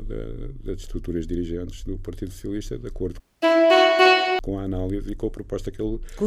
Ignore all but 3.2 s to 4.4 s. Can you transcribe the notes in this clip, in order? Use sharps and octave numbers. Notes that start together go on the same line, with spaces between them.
E4
F#4
F#4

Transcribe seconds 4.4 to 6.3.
com a análise e com a proposta que ele Com